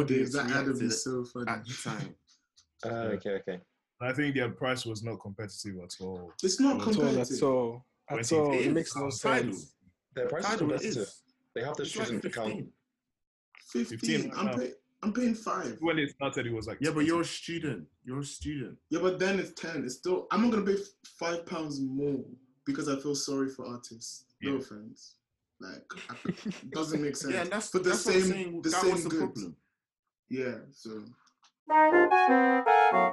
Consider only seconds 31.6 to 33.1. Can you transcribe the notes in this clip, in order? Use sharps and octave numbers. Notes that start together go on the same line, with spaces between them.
D#4
D#2 G#2 D4 F4
F#4 G#5
B3 C4
A4 A#4 F5 F#5 G#5
F#2 A2 F#3 B3 F#4 F5